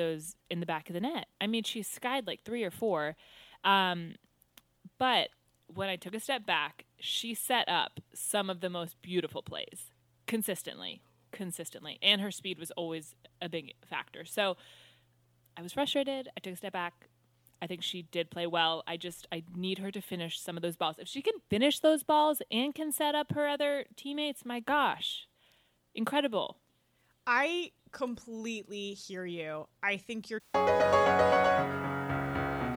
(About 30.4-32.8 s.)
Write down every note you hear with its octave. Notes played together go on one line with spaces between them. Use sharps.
F#2 G#4 C#5
B4 D#5
F#1 B4 D#5
G#4 C#5
F#2 C#5 F#5
B4 D#5
F#2 C#5 F#5
C#5 F#5
C#3
C#3
C#2
C#2
B2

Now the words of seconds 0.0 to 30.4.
those in the back of the net. I mean she's skied like three or four um, but when I took a step back she set up some of the most beautiful plays consistently consistently and her speed was always a big factor so i was frustrated i took a step back i think she did play well i just i need her to finish some of those balls if she can finish those balls and can set up her other teammates my gosh incredible I completely hear you. I think you're